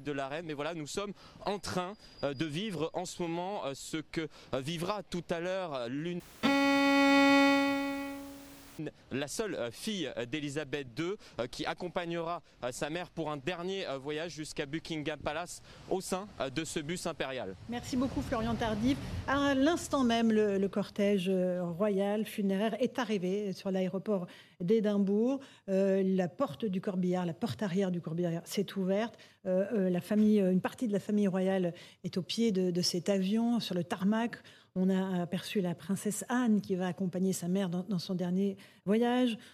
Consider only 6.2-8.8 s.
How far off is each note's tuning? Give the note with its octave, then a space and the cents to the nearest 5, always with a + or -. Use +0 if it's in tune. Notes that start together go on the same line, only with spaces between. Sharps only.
C#4 +5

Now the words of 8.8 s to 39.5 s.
la seule fille d'Elisabeth II qui accompagnera sa mère pour un dernier voyage jusqu'à Buckingham Palace au sein de ce bus impérial. Merci beaucoup Florian Tardif. À l'instant même, le cortège royal funéraire est arrivé sur l'aéroport d'Édimbourg. Euh, la porte du corbillard, la porte arrière du corbillard s'est ouverte. Euh, euh, la famille, une partie de la famille royale est au pied de, cet avion, sur le tarmac. On a aperçu la princesse Anne qui va accompagner sa mère dans, son dernier voyage.